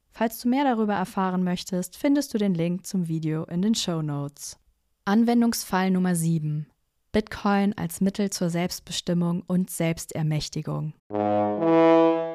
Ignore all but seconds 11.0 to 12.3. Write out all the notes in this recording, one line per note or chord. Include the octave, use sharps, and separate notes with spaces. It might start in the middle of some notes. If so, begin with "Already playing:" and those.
G#2
E3